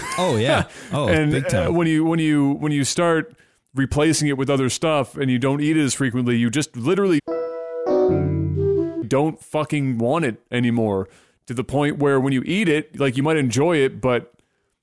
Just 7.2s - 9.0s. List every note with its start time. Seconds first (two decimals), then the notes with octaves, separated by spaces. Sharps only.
7.28 E4 B4 E5
7.86 C4 D#4 F#4 D5
8.09 F#2 D3 E4
8.56 G4
8.76 E4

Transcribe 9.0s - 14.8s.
don't fucking want it anymore. To the point where when you eat it, like you might enjoy it, but